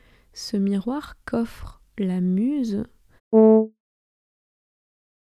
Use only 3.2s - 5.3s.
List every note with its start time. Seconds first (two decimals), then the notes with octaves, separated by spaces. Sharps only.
3.33 A3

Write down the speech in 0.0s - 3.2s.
ce miroir qu'offre la muse,